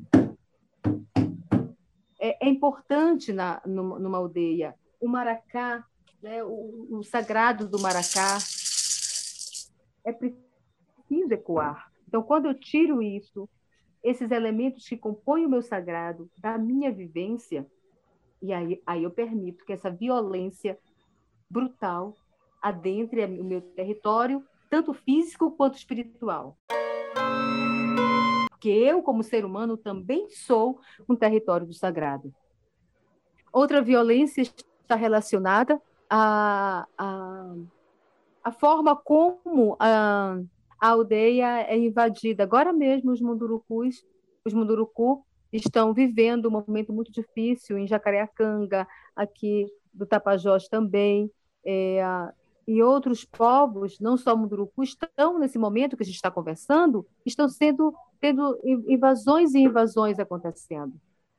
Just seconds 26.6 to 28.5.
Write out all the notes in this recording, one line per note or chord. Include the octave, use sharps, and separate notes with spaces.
A#3 C#5 D5
A#2 C#3 G#4 C5 E6
B4 C6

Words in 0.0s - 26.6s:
é, é importante na, numa aldeia. O maracá, né, o, o, sagrado do maracá, é preciso ecoar. Então, quando eu tiro isso, esses elementos que compõem o meu sagrado, da minha vivência, e aí, aí eu permito que essa violência brutal adentre o meu território, tanto físico quanto espiritual.